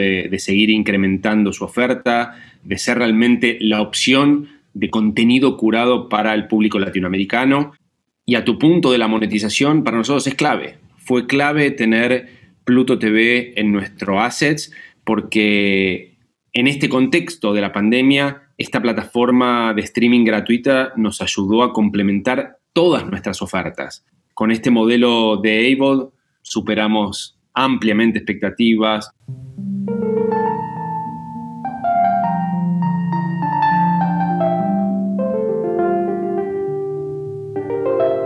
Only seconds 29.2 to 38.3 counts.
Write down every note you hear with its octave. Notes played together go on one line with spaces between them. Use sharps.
C3
G3
A3 A#4
A4
D4 A#4
A5
E3 A#5
E3 A5
A#3
A#3
C4 G5
F5
G3
G5
F3 A#5
F3
D3 A#5
E4 A#5
D4 A5
A#5
A5
F3
D4 G5
G5
F4
E5
G3
C4
A3 C5
A4
E3 G4
F4
G3 F4
D4 G4
F4
D4 G4
D3
E4
A2
D4 G4
A#4
F4 C5
E5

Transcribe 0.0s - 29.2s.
de seguir incrementando su oferta, de ser realmente la opción de contenido curado para el público latinoamericano. Y a tu punto de la monetización, para nosotros es clave. Fue clave tener Pluto TV en nuestro assets porque en este contexto de la pandemia, esta plataforma de streaming gratuita nos ayudó a complementar todas nuestras ofertas. Con este modelo de AVOD superamos ampliamente expectativas,